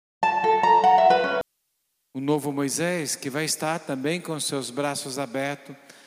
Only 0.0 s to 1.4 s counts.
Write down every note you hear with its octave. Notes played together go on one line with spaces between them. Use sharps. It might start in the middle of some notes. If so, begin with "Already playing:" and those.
A5
A4
A#5
F#5
E5
B4
C#4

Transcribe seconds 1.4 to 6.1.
o novo Moisés, que vai estar também com seus braços abertos,